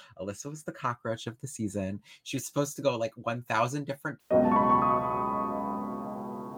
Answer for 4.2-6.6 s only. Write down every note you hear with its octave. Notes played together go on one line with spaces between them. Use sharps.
C#2 B2 F#3 D#5
A5
C#6
B5
C#6
D#6